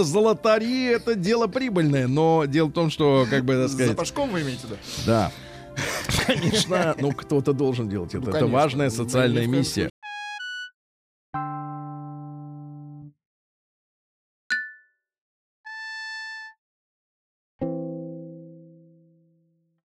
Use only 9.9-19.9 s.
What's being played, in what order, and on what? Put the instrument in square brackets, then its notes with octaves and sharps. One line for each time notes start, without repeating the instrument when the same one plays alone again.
[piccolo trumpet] G#5
F#6
[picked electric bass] D3 [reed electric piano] G5 C6 E6
[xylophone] F#6 A6
[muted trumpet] A5
[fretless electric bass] E3 C4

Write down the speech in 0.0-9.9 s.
золотари это дело прибыльное, но дело в том, что, как бы так сказать, запашком вы имеете, да? да. Конечно, ну кто-то должен делать это. Ну, это конечно. важная ни социальная миссия.